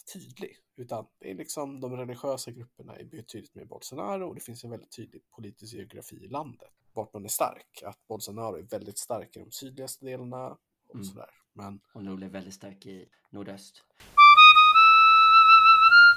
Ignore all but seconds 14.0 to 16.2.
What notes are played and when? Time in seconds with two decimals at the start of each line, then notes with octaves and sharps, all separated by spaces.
14.18 D6
14.36 D#6
14.55 D#6
14.74 E6
15.90 F6